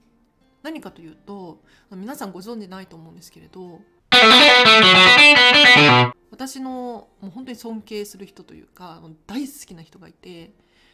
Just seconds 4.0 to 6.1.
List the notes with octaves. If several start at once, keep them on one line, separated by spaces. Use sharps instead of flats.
B3
A3
B3
D4
B3
A3
F#3
F#3
B3
D4
B3
D4
B3
D3
B2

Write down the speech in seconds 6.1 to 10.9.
私のもう本当に尊敬する人というか大好きな人がいて